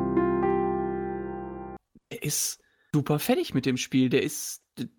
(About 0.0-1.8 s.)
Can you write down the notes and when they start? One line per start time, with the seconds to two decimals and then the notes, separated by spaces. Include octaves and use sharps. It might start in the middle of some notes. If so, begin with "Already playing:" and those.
Already playing: C2 C3 E3 F4 G4
0.17 F4
0.43 G4